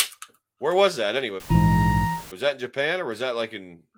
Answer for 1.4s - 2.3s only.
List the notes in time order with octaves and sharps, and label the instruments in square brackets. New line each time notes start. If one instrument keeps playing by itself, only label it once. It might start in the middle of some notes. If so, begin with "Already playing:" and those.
[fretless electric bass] A#1 G#2 [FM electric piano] E3 [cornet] A#5